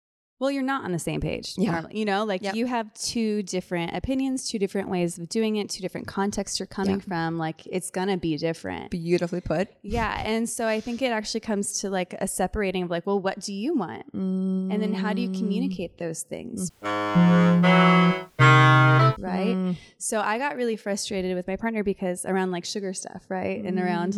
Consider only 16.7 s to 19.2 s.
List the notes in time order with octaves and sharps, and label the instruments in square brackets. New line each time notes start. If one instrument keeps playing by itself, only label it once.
[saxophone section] G#2
[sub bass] F3
[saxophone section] E3 F#3
[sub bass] C3 [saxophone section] D#3
[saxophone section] A3 C4 E4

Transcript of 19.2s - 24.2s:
Mm-hmm. Right. So I got really frustrated with my partner because around like sugar stuff, right? Mm. And around mm.